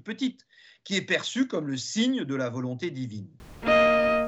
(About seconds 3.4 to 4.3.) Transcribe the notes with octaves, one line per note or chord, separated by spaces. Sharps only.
A#3 D#5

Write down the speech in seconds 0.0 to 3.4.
petite, qui est perçue comme le signe de la volonté divine.